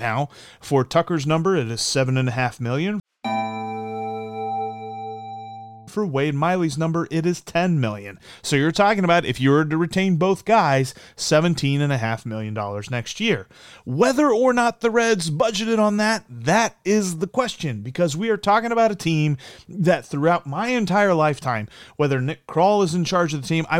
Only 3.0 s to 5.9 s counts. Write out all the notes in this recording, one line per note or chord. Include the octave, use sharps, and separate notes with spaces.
A2 A4 G5